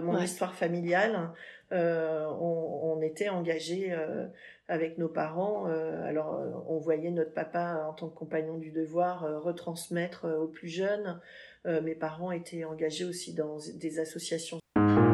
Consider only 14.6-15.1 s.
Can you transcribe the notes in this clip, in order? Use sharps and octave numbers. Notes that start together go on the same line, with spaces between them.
G#2
A#2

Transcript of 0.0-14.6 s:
mon histoire familiale. Euh, on, on, était engagés euh, avec nos parents. Euh, alors, on voyait notre papa en tant que compagnon du devoir retransmettre aux plus jeunes. mes parents étaient engagés aussi dans des associations